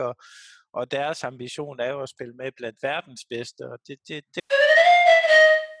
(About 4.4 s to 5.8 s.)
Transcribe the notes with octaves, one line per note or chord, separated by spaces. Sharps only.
C#5
D5
D#5
E5
F5
E5
E5
D#5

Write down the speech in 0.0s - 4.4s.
Og, og deres ambition er jo at spille med blandt verdens bedste, og det, det, det